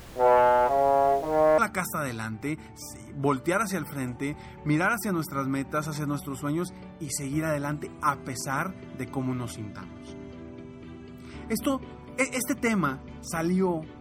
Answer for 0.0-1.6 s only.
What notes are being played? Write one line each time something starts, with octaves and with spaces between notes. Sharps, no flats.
B2
C#3
D#3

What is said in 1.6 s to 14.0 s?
la casa adelante, voltear hacia el frente, mirar hacia nuestras metas, hacia nuestros sueños y seguir adelante a pesar de cómo nos sintamos. Esto, este tema salió,